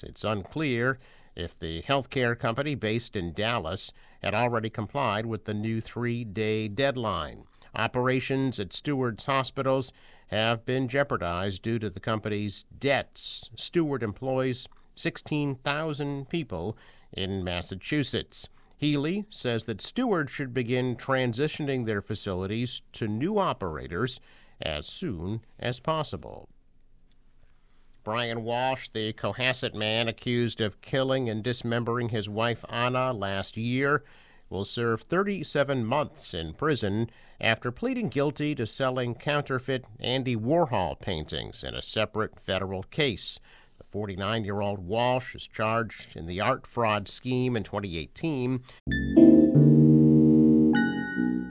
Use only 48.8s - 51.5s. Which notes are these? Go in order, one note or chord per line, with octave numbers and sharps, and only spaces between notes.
F#1 C2 A6
D#2 C4 D#4 E4
D#2 D3
F#1 G#5 F#6 A#6
B1